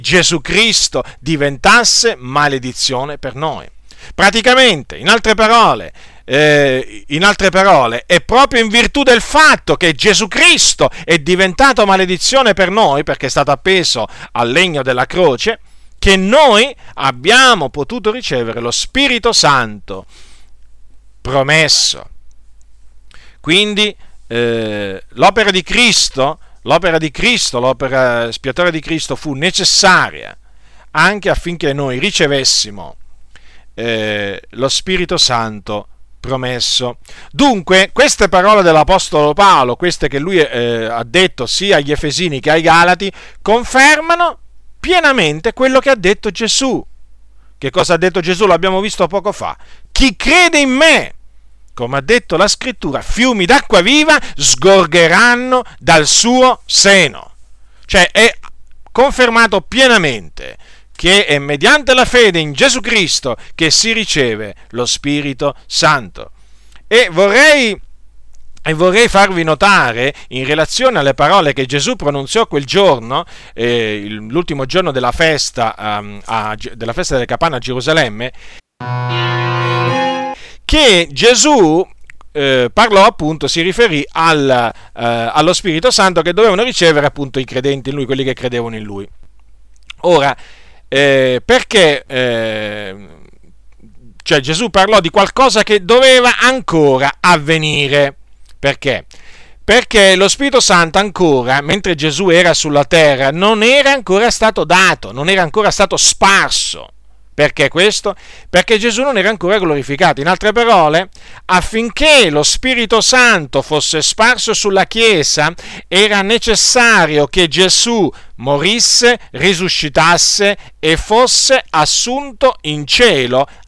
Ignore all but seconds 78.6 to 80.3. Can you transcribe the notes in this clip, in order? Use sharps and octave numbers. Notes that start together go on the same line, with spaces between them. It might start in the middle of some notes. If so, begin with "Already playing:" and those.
B2
F3
F#4 B4
C4 G#5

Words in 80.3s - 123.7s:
che Gesù eh, parlò appunto, si riferì al, eh, allo Spirito Santo che dovevano ricevere appunto i credenti in lui, quelli che credevano in lui. Ora, eh, perché eh, cioè Gesù parlò di qualcosa che doveva ancora avvenire? Perché? Perché lo Spirito Santo ancora, mentre Gesù era sulla terra, non era ancora stato dato, non era ancora stato sparso. Perché questo? Perché Gesù non era ancora glorificato. In altre parole, affinché lo Spirito Santo fosse sparso sulla Chiesa, era necessario che Gesù morisse, risuscitasse e fosse assunto in cielo